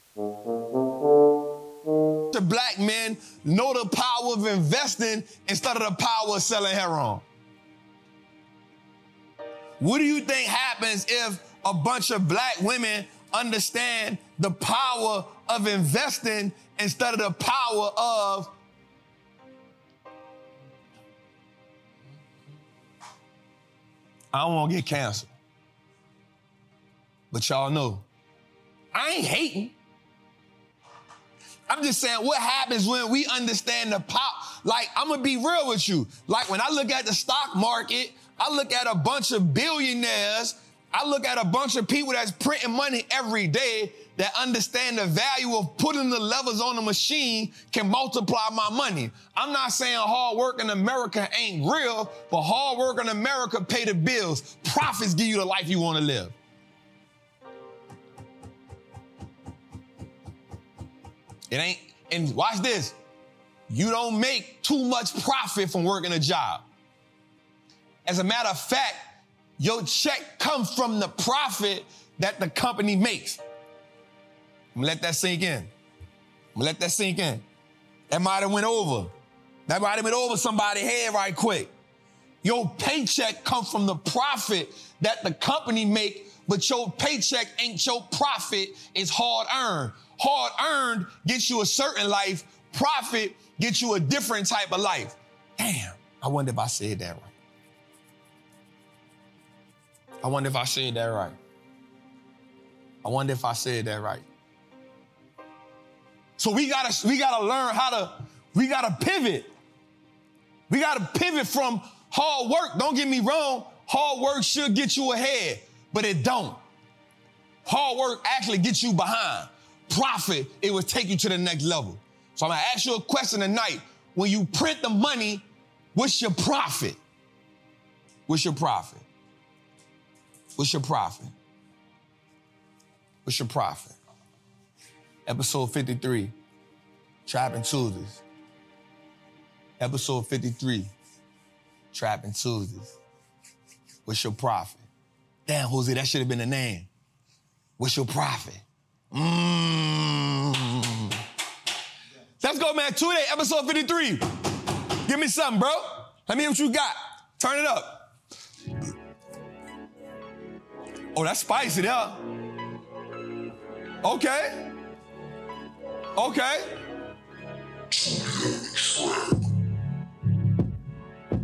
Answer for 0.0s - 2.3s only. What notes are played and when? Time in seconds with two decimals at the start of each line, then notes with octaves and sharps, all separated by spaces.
0.18 G#2
0.46 A#2
0.74 C3
1.02 D3
1.87 D#3